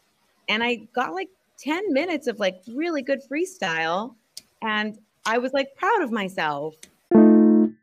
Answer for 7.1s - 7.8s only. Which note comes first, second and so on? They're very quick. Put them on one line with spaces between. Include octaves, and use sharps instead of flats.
F4 A3 D#4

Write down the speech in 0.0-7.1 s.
And I got like 10 minutes of like really good freestyle. And I was like proud of myself.